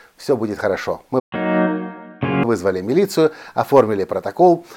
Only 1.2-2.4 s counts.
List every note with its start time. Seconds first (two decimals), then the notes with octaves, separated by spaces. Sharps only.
1.34 F#3 A#3 D#4
2.23 C#3 F#3 A#3 C#4 F4